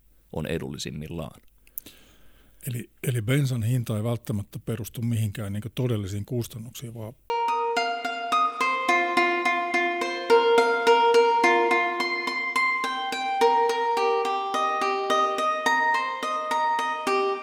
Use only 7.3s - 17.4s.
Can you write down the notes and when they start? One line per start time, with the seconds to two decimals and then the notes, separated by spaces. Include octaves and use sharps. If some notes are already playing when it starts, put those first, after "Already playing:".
Already playing: A#4
7.48 D#6
7.77 F5
8.05 F5
8.32 D#6
8.60 C5
8.89 F4
9.17 F4
9.45 F4
9.74 F4
10.01 C5
10.30 A#4
10.58 F5
10.87 A#4
11.14 A#4
11.44 F4
11.71 F4
12.00 C6
12.27 C6
12.56 C6
12.84 G5
13.12 G5
13.41 A#4
13.69 A#4
13.97 G4
14.25 G4
14.54 D#5
14.81 G4
15.10 D#5
15.38 D#5
15.66 A#5
15.94 C5
16.23 D#5
16.51 A#5
16.79 D#5
17.07 G4